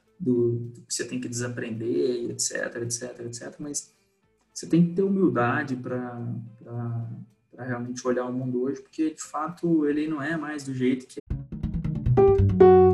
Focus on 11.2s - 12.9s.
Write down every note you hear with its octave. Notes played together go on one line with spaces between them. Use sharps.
C#3
D#3
D#3
E3
D#3
D3
B2
A2 G4
G#2
G2
F#2
F#4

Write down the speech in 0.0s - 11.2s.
do, do, que você tem que desaprender, etc, etc, etc, mas você tem que ter humildade para realmente olhar o mundo hoje, porque de fato ele não é mais do jeito que